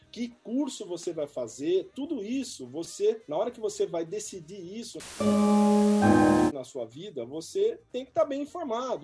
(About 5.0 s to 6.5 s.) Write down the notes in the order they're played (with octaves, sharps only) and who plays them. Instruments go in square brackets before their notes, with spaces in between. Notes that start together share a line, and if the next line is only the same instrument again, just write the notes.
[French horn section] G#3 [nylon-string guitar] D5
[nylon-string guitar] D#2 A#2 G5 [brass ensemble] B3 D#4